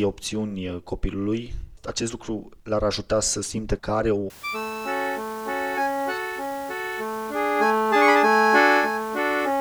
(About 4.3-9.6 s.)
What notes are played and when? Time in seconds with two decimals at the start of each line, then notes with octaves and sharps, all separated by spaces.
4.43 D6
4.54 A3 E6
4.85 C#4 F#4 A4
5.16 A3
5.46 C#4 F#4 A4
5.77 C#4 G#5
6.07 F#4 A4 F#5
6.38 C#4
6.69 F#4 A4
6.99 A3
7.30 D4 G#4
7.60 A3 G#5
7.91 D4 G#4 A5
8.01 C#6
8.08 B5
8.15 A5
8.23 A3 G#5
8.54 D4 F#4 A4
8.83 A3
9.14 D4 F#4 A4
9.45 C#4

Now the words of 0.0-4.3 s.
opțiuni copilului acest lucru l-ar ajuta să simtă că are